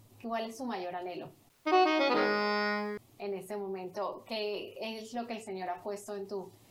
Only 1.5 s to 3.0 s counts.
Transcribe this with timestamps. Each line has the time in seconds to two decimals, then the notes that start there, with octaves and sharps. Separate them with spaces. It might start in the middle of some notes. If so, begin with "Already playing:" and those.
1.67 D#4
1.72 F#4
1.86 D#4
2.00 C#4
2.10 B3
2.15 D#3 G#3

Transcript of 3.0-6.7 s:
en este momento? ¿Qué es lo que el Señor ha puesto en tu,